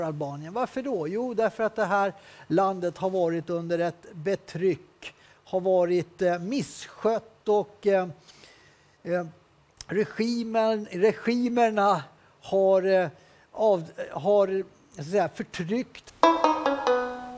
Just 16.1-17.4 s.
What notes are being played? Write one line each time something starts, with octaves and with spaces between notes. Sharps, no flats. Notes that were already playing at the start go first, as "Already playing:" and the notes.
E4
D#4
C#4
B3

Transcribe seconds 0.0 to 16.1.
Albanien. Varför då? Jo, därför att det här landet har varit under ett betryck, har varit eh, misskött och eh, eh, regimen, regimerna har, eh, av, har jag ska säga, förtryckt